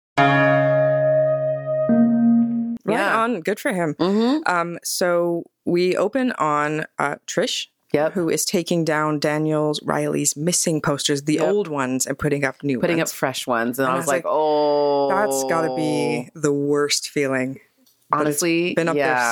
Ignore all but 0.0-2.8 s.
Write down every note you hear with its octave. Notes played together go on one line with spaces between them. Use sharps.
C#3 D#5
A#3